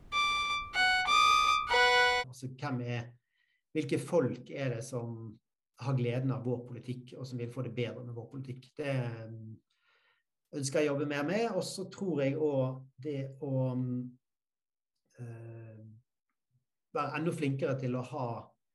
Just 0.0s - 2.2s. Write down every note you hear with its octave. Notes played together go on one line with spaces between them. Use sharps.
D6
F#5
D6 D#6
B4 F#5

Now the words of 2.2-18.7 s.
Altså hvem er, Hvilke folk er det som har gleden av vår politikk, og som vil få det bedre med vår politikk. Det mm, ønsker jeg å jobbe mer med. Og så tror jeg òg det å mm, være enda flinkere til å ha